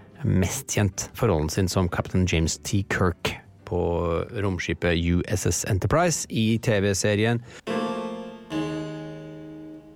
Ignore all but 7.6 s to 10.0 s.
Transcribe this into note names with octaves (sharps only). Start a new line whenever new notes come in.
F3 A3 A#3
D#2 G#3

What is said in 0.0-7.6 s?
Mest kjent for rollen sin som kaptein James T. Kirk på romskipet USS Enterprise i TV-serien